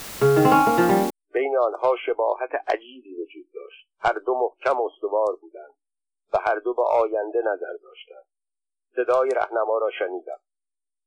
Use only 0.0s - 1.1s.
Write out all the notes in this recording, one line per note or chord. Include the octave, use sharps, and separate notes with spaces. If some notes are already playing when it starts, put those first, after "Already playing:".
C#3
D#3
C4
C#4
A#3
F3
G3